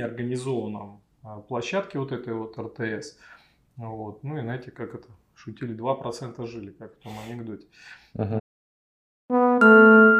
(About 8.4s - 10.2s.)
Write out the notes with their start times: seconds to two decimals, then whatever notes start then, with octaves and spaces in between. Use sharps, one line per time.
9.30 B3
9.61 A3 F6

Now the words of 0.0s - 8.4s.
организованном а, площадке вот этой вот РТС. Вот. Ну и знаете, как это шутили, 2% жили, как в том анекдоте. Uh-huh.